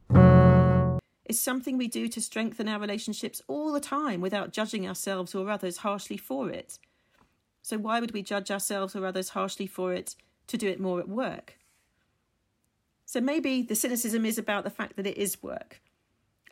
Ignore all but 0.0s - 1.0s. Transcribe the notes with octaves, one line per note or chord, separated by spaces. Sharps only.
F1 F#3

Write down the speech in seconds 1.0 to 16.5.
is something we do to strengthen our relationships all the time without judging ourselves or others harshly for it. So, why would we judge ourselves or others harshly for it to do it more at work? So, maybe the cynicism is about the fact that it is work.